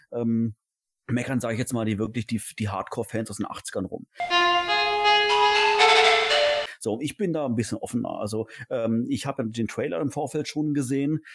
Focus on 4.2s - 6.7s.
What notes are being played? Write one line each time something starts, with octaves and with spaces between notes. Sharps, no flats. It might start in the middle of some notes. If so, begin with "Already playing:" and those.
Already playing: F5
F4
G#4
G#4
B5
G#4
A5
A4 F#5
F5
F#5
F5
D5